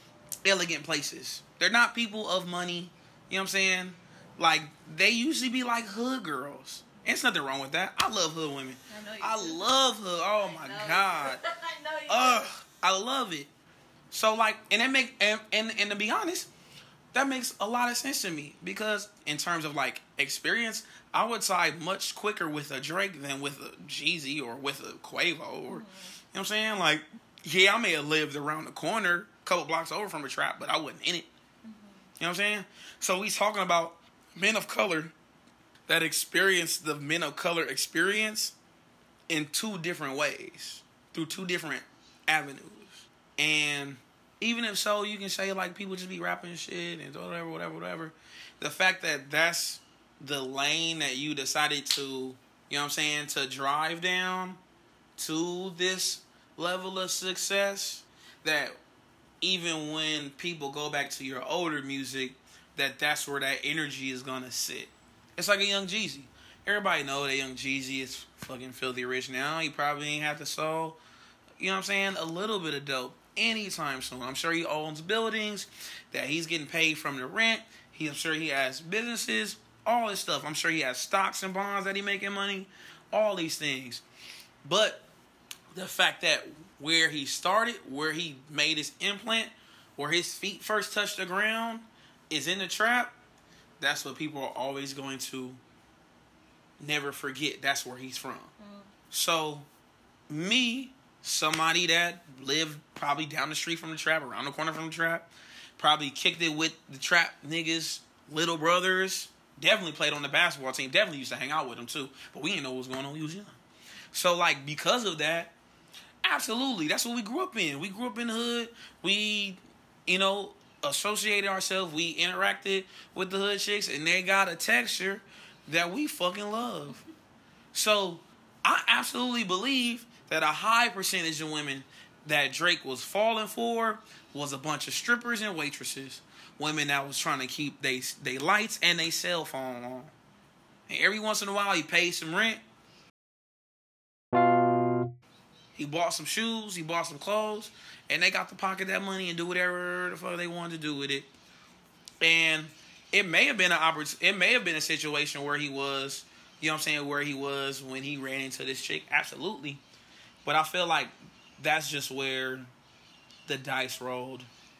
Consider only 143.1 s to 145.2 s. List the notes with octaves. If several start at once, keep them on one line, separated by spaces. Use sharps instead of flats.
B2 F4 F5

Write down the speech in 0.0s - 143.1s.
elegant places. They're not people of money you know what i'm saying? Like they usually be like hood girls. And it's nothing wrong with that. I love hood women. I know you i love hood. Oh my god. I know you. Ugh, I love it. So like, and it make and, and and to be honest, that makes a lot of sense to me because in terms of like experience, I would side much quicker with a Drake than with a Jeezy or with a Quavo or mm-hmm. you know what I'm saying. Like, yeah, I may have lived around the corner, a couple blocks over from a trap, but I wasn't in it. You know what I'm saying? So he's talking about men of color that experience the men of color experience in two different ways through two different avenues. And even if so, you can say like people just be rapping shit and whatever, whatever, whatever. The fact that that's the lane that you decided to, you know what I'm saying, to drive down to this level of success, that even when people go back to your older music, that that's where that energy is gonna sit. It's like a young Jeezy. Everybody know that young Jeezy is fucking filthy rich now. He probably ain't have to sell, you know what I'm saying, a little bit of dope anytime soon. I'm sure he owns buildings that he's getting paid from the rent. He, I'm sure he has businesses, all this stuff. I'm sure he has stocks and bonds that he making money, all these things. But the fact that where he started, where he made his implant, where his feet first touched the ground, is in the trap. That's what people are always going to never forget. That's where he's from. Mm. So, me, somebody that lived probably down the street from the trap, around the corner from the trap, probably kicked it with the trap niggas, little brothers. Definitely played on the basketball team. Definitely used to hang out with them too. But we didn't know what was going on. We was young. So like because of that, absolutely, that's what we grew up in. We grew up in the hood. We, you know, associated ourselves. We interacted with the hood chicks, and they got a texture that we fucking love. So I absolutely believe that a high percentage of women that Drake was falling for was a bunch of strippers and waitresses, women that was trying to keep they they lights and they cell phone on. And every once in a while, he paid some rent.